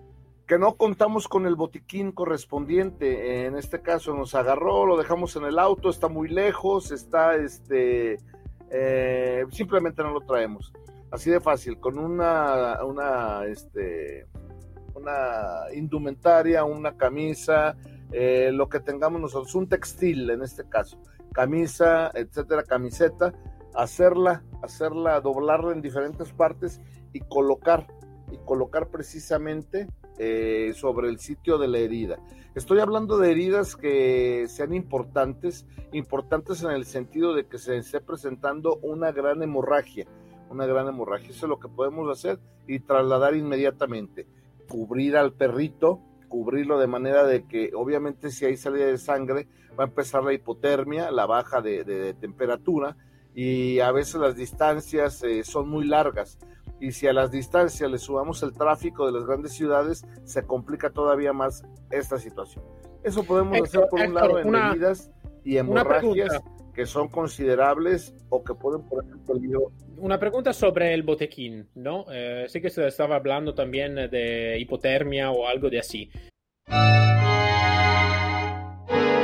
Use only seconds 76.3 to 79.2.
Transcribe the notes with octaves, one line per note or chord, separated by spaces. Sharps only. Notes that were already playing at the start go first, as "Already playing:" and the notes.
A1 D5 F#5 E6
F#2 D#4 G#4 F#5 C6 C7
D3 A3 B3 G#4 A#4 B4